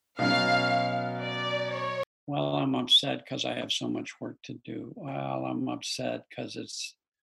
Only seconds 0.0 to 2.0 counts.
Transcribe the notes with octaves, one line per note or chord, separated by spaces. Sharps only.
B2 F#3 C#4 F5
D5
C#5